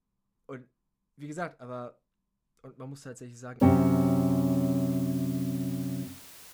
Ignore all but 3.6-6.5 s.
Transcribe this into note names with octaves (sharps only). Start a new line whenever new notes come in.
F#2 C3 C#4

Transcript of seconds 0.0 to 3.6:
Und wie gesagt, aber und man muss tatsächlich sagen,